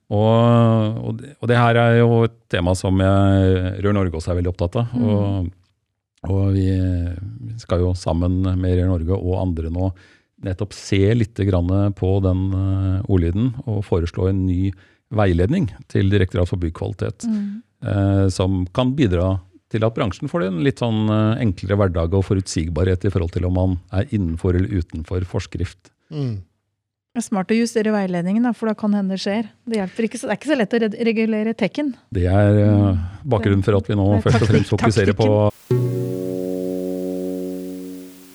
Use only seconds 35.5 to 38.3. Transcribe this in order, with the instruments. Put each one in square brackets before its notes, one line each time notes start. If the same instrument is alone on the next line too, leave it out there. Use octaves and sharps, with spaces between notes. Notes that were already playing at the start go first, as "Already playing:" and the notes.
[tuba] F#2 [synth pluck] B2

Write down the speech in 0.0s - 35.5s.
Og, og, det, og det her er jo et tema som jeg, Rør Norge også er veldig opptatt av. Mm. Og, og vi skal jo sammen med Rør Norge og andre nå nettopp se litt grann på den eh, ordlyden og foreslå en ny veiledning til Direktoratet for byggkvalitet, Mm. eh, som kan bidra til at bransjen får en litt sånn eh, enklere hverdag og forutsigbarhet i forhold til om man er innenfor eller utenfor forskrift. Mm. Det er smart å justere veiledningen, da, for da kan hende det skjer. Det hjelper ikke, så det er ikke så lett å regulere tekken. Det er eh, bakgrunnen for at vi nå Det først og fremst fokuserer på,